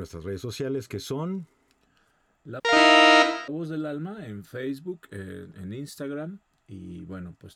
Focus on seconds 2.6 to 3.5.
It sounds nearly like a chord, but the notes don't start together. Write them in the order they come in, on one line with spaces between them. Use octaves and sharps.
A#4 F5 D#4 E4